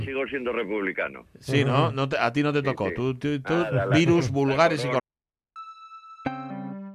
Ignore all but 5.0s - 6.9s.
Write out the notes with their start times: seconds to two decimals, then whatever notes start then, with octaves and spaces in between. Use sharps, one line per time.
5.56 E6
6.26 C#3 C4 G5
6.50 G3